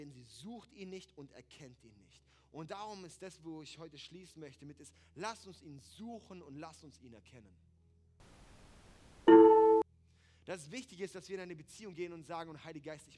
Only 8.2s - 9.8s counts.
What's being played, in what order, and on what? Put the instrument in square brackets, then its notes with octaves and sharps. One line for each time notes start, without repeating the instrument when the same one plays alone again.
[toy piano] E4 [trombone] A4